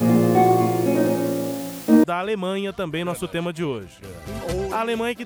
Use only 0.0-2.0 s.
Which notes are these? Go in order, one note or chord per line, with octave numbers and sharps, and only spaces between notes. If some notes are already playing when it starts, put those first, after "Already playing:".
Already playing: A#2 F3 G#3
F4
F#4
F4
C#4
D#4
C#4
A#3 D#4